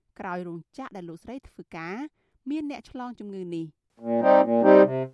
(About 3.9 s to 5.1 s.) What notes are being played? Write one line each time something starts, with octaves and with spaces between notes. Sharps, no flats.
A#2
G3 C4 D#4 G4
A#2
G3 C4 D#4 G4
C3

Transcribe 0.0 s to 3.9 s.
ក្រោយរោងចក្រដែលលោកស្រីធ្វើការមានអ្នកឆ្លងជំងឺនេះ